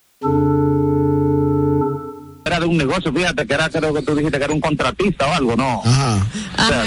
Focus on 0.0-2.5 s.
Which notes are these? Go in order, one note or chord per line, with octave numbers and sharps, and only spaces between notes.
F2 C#3 D4 A4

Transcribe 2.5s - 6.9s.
era de un negocio, fíjate que era, creo que tú dijiste que era un contratista o algo, ¿no? Ajá. Ajá,